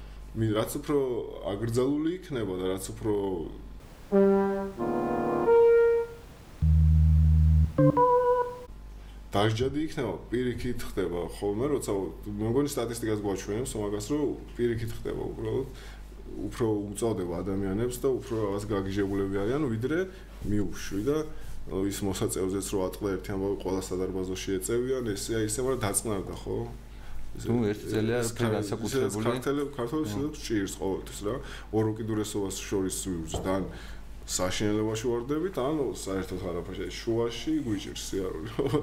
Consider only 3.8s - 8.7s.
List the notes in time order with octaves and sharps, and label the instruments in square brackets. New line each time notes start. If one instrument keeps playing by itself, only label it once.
[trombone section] G3
C#2 A#2 D#3 A#3 B3 F4
A#4
[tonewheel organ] D#2
D3 C5
B4